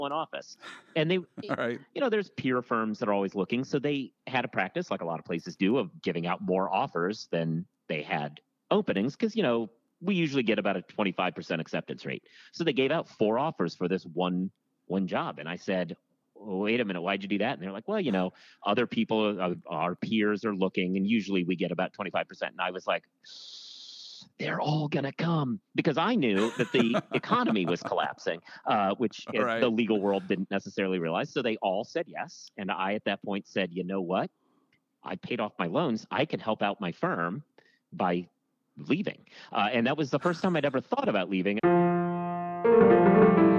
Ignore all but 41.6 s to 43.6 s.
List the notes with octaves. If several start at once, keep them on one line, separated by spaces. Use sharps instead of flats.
F3
A#3
A3
G3
F3
G3
A3
G3
E4